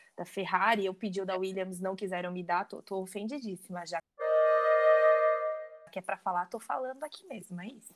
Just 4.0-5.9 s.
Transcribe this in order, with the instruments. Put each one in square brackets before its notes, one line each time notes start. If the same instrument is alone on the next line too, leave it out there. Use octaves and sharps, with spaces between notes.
[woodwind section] A#4 C5 D5 D#5